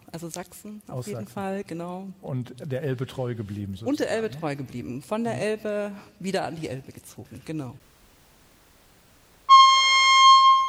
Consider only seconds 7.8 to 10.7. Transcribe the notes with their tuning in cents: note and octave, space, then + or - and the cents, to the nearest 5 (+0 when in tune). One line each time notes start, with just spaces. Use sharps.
C6 +35